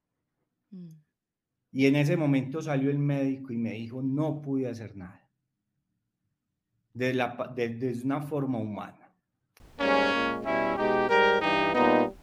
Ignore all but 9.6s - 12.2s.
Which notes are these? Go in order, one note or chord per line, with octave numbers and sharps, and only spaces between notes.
G#2 G3 A#3 C#4
A#2 G#3
B2 G3 C#4 E4
B2 G#3 D#4 G4
G#2 G3 G4 A#4
G2 E3 G3 D#4 G4
A#2 G3 B3 D#4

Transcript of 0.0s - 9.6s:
Mm. Y en ese momento salió el médico y me dijo, no pude hacer nada. De, la, de, una forma humana.